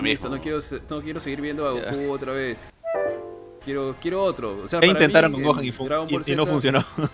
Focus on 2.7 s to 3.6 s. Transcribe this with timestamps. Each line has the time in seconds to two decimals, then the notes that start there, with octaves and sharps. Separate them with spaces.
2.84 E5
2.94 G4 B4 D5
3.05 F4 A4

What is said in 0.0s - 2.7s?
protagonista, mismo. No quiero, no quiero seguir viendo a. Goku otra vez.